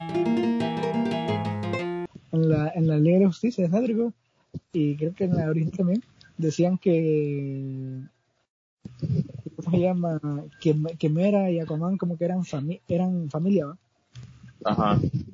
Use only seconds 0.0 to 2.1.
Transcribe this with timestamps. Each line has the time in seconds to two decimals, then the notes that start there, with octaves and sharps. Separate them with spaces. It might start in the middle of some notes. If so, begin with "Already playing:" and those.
Already playing: E3
0.09 G3
0.14 F4
0.25 A#3
0.37 F4
0.43 A#3
0.60 E3 G4
0.77 G3
0.83 A#4
0.94 A#3
1.05 G4
1.11 E3
1.28 G#2 G#4
1.45 G#2
1.63 F3
1.73 C5
1.79 F3